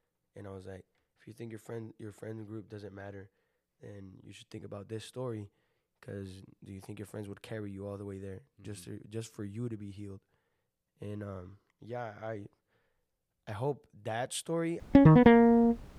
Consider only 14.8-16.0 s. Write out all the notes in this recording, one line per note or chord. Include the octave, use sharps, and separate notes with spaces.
C#4
D#3
B3
A#3